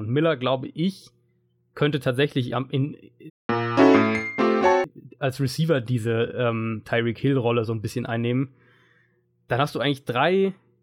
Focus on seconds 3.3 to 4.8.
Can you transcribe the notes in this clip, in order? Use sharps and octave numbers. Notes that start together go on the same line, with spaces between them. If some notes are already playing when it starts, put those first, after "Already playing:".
A#2
C#4 D#4 E4 F#4 A4
A2 C7
C7
A3 C4 F4 G4
C4 F#4 C#5 A5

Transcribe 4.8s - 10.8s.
als Receiver diese ähm, Tyreek Hill-Rolle so ein bisschen einnehmen. Dann hast du eigentlich drei